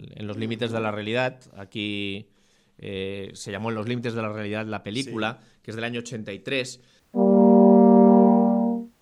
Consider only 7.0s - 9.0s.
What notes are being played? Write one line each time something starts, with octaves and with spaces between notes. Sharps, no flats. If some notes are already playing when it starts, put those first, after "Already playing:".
G3 A#3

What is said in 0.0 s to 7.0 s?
en los límites de la realidad. Aquí eh, se llamó En los límites de la realidad la película, que es del año 83.